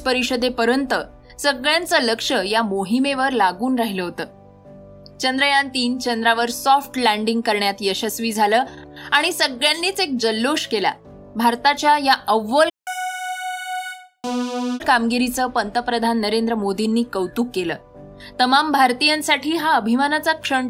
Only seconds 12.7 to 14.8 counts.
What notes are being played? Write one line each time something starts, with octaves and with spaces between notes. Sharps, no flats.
F#5
B3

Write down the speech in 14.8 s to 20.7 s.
कामगिरीचं पंतप्रधान नरेंद्र मोदींनी कौतुक केलं. तमाम भारतीयांसाठी हा अभिमानाचा क्षण